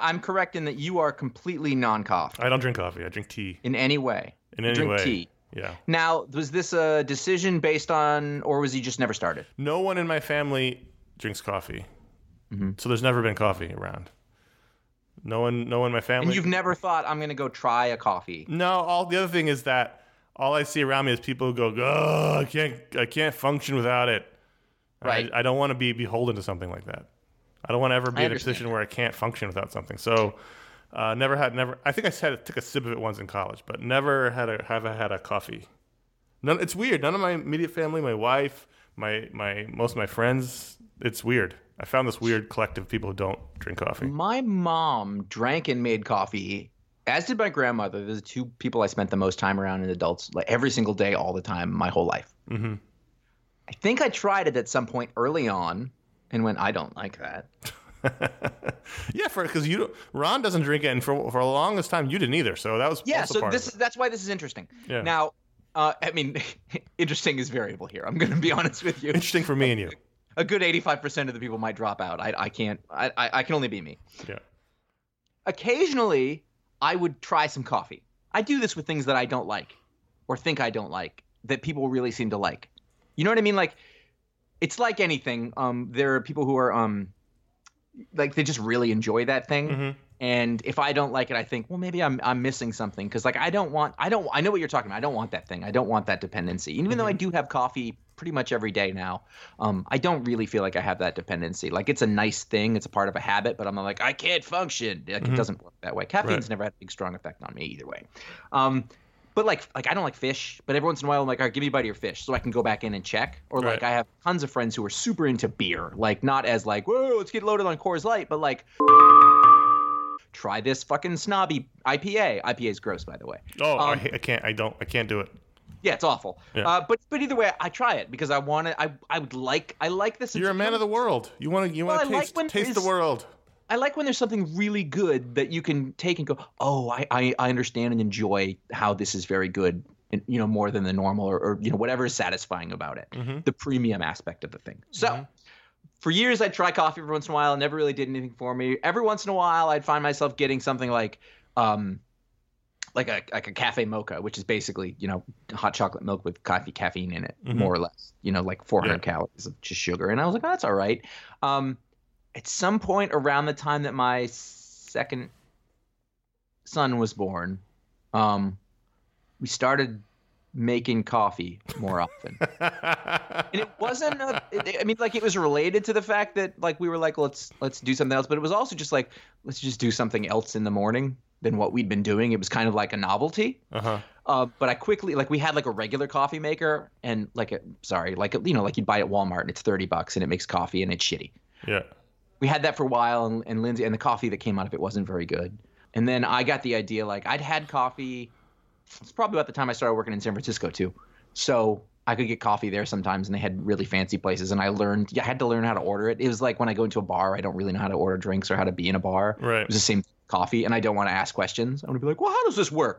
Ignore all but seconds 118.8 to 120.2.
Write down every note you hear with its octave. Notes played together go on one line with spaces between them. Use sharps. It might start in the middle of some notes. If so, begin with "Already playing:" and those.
Already playing: D4 A4 C5 C6
D6
D#6
D6
D#6
D6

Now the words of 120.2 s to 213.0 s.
try this fucking snobby IPA. IPA is gross, by the way. Oh, um, I, I, can't, I don't, I can't do it. Yeah, it's awful. Yeah. Uh, but but either way, I try it because I want to. I I would like. I like this. You're a man of the world. You want to. You want to taste, like taste the world. I like when there's something really good that you can take and go, oh, I, I, I understand and enjoy how this is very good you know more than the normal or, or you know whatever is satisfying about it mm-hmm. the premium aspect of the thing so mm-hmm. for years i'd try coffee every once in a while never really did anything for me every once in a while i'd find myself getting something like um like a like a cafe mocha which is basically you know hot chocolate milk with coffee caffeine in it mm-hmm. more or less you know like 400 yeah. calories of just sugar and i was like oh, that's all right um at some point around the time that my second son was born um we started making coffee more often. and it wasn't a, it, I mean like it was related to the fact that like we were like let's let's do something else, but it was also just like let's just do something else in the morning than what we'd been doing. It was kind of like a novelty. Uh-huh. Uh, but I quickly like we had like a regular coffee maker and like a sorry, like a, you know like you'd buy it at Walmart and it's 30 bucks and it makes coffee and it's shitty. Yeah. We had that for a while and, and Lindsay and the coffee that came out of it wasn't very good. And then I got the idea like I'd had coffee it's probably about the time I started working in San Francisco too. So I could get coffee there sometimes, and they had really fancy places. And I learned, yeah, I had to learn how to order it. It was like when I go into a bar, I don't really know how to order drinks or how to be in a bar. Right. It was the same coffee, and I don't want to ask questions. I want to be like, well, how does this work?